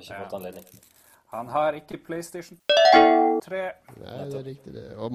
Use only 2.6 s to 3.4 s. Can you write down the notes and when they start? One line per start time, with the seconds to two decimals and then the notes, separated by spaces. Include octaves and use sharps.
2.69 D5
2.77 E5
2.85 F#5
2.92 B3 E4 A4 G5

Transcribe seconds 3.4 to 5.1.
3. Nei, det er riktig det. Og